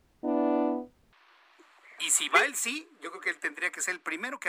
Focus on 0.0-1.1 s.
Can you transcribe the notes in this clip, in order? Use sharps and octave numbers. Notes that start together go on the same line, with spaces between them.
B3 D4 E4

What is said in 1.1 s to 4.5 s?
Y si va él sí, yo creo que él tendría que ser el primero que